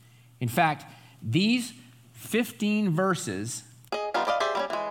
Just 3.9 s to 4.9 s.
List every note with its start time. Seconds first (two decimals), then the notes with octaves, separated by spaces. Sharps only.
3.92 G#4 D#5
4.14 D#3 G3 B3 F4
4.27 B4 D5 D#5 F5
4.40 G4 G#4 C5 D5 E5
4.55 G3 C4 C#4
4.70 E3 G#3